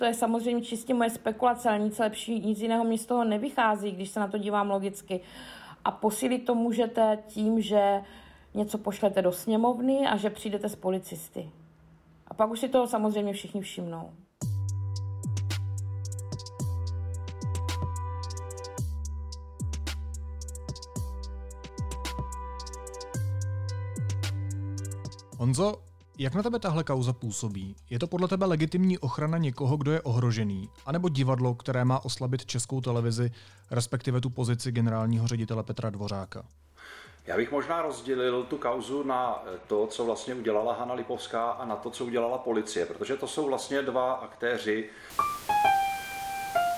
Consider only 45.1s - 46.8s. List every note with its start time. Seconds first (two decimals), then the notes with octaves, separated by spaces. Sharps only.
45.19 D6
45.49 G#5
45.65 G5
46.55 F5